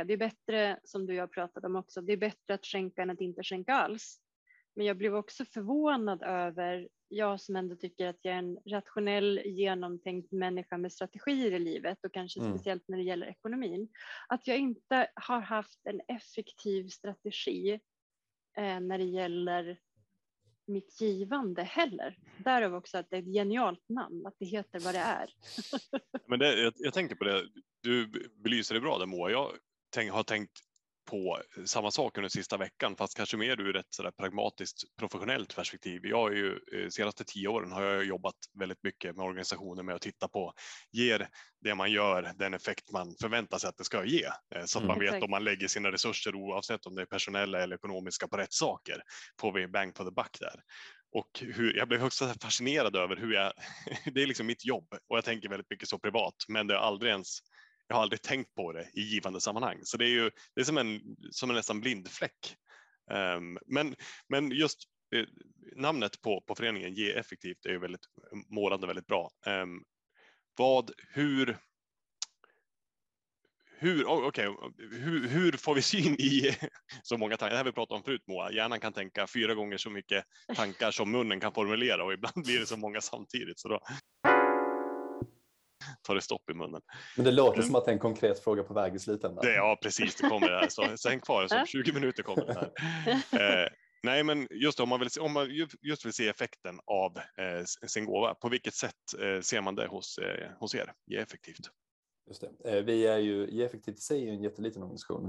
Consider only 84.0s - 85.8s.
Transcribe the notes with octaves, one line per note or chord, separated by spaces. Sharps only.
C#4 D4 F4 F#4 G#4 B4